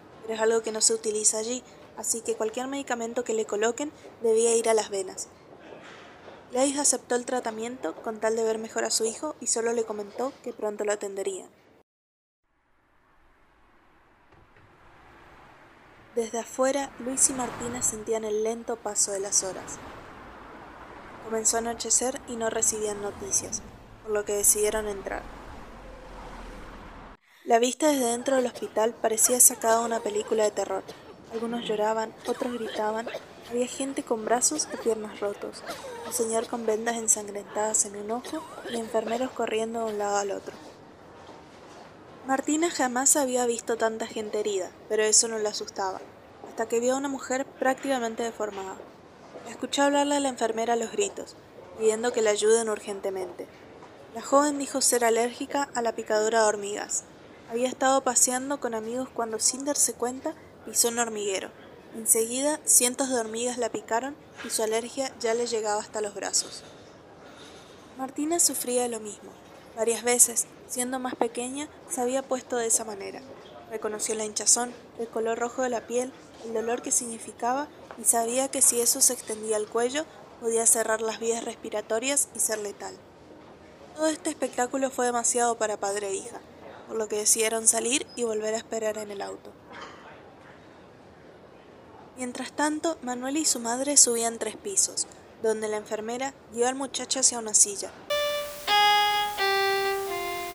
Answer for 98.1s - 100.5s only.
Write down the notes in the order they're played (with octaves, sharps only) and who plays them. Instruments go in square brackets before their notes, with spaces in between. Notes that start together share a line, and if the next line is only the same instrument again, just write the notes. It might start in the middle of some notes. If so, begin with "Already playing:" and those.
Already playing: [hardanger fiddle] D5
G#4
G4
F4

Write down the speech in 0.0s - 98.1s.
pero es algo que no se utiliza allí, así que cualquier medicamento que le coloquen debía ir a las venas. Gladys aceptó el tratamiento con tal de ver mejor a su hijo y solo le comentó que pronto lo atenderían. Desde afuera, Luis y Martina sentían el lento paso de las horas. Comenzó a anochecer y no recibían noticias, por lo que decidieron entrar. La vista desde dentro del hospital parecía sacada de una película de terror. Algunos lloraban, otros gritaban, había gente con brazos y piernas rotos, un señor con vendas ensangrentadas en un ojo y enfermeros corriendo de un lado al otro. Martina jamás había visto tanta gente herida, pero eso no la asustaba, hasta que vio a una mujer prácticamente deformada. Escuchó hablarle a la enfermera los gritos, pidiendo que la ayuden urgentemente. La joven dijo ser alérgica a la picadura de hormigas. Había estado paseando con amigos cuando sin darse cuenta pisó un hormiguero. Enseguida cientos de hormigas la picaron y su alergia ya le llegaba hasta los brazos. Martina sufría lo mismo. Varias veces, siendo más pequeña, se había puesto de esa manera. Reconoció la hinchazón, el color rojo de la piel, el dolor que significaba y sabía que si eso se extendía al cuello podía cerrar las vías respiratorias y ser letal. Todo este espectáculo fue demasiado para padre e hija, por lo que decidieron salir y volver a esperar en el auto. Mientras tanto, Manuel y su madre subían tres pisos, donde la enfermera guió al muchacho hacia una silla,